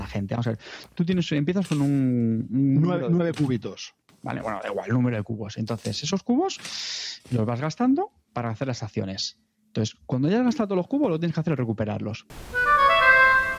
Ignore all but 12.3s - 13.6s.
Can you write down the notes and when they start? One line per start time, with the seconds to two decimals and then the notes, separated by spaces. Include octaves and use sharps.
12.54 B4
12.66 D5
12.78 C#5
12.89 E5
13.01 C5